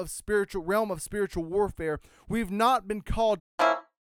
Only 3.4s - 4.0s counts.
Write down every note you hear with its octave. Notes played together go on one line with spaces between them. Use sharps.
F3 A#3 C#4 E4